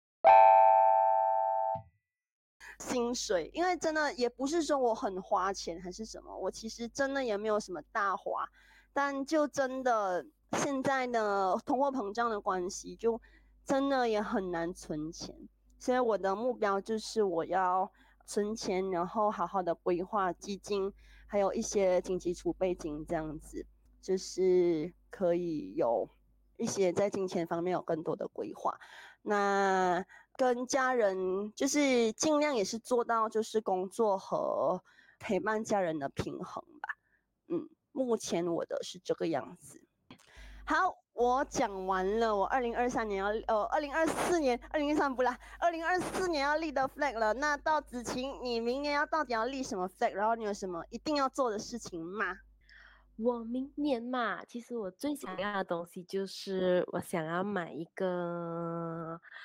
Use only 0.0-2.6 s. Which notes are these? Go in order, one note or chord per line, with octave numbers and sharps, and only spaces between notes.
E5 G5 A5